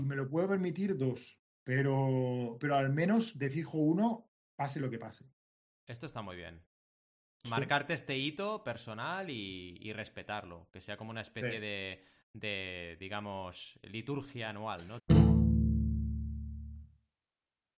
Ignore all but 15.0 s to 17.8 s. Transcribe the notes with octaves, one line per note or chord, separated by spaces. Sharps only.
D2 A2 E3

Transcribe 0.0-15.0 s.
si me lo puedo permitir, dos. Pero, pero al menos de fijo uno, pase lo que pase. Esto está muy bien. Sí. Marcarte este hito personal y, y respetarlo, que sea como una especie Sí. de, de, digamos, liturgia anual, ¿no?